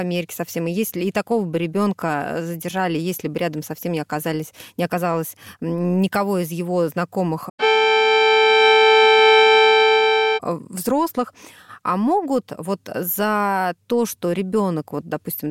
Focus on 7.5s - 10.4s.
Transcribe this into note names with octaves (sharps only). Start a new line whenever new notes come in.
A4 G5